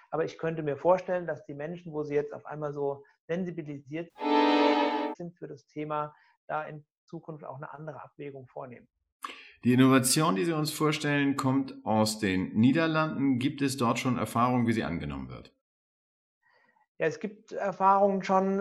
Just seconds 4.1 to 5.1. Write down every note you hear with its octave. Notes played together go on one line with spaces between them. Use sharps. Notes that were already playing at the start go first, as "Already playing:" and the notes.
B3 D4 D#4 G#4 A4